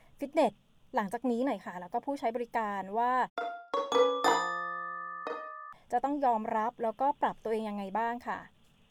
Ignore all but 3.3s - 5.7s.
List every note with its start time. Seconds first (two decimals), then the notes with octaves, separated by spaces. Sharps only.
3.38 F5
3.74 C#5
3.92 C#4 B4 D6
4.24 F3 G5 B5 D#6 A6
5.27 D#5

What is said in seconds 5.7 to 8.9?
จะต้องยอมรับแล้วก็ปรับตัวเองยังไงบ้างค่ะ